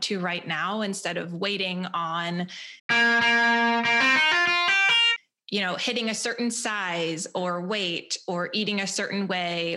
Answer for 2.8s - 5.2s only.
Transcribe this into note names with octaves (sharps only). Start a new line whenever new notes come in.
A#3
A#3
A#3
C4
D#4
F4
F4
G4
A#4